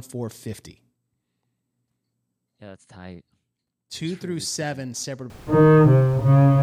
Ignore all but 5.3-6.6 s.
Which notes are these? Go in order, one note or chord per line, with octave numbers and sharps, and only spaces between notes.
D#3
C3
C#3